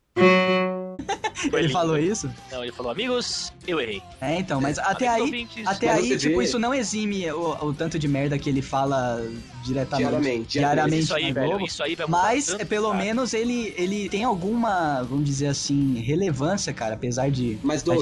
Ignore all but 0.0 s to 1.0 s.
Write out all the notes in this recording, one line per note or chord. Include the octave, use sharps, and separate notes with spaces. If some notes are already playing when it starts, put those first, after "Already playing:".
F#3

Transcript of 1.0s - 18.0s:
Ele lindo. falou isso? Não, ele falou, amigos, eu errei. É, então, mas até Amigos aí, ouvintes, até mas aí, tipo, vê- isso não exime o, o tanto de merda que ele fala diretamente. Diariamente, diariamente Isso aí, velho, isso aí vai mudar Mas, tanto, é, pelo cara. menos, ele, ele tem alguma, vamos dizer assim, relevância, cara, apesar de Mas a Doug,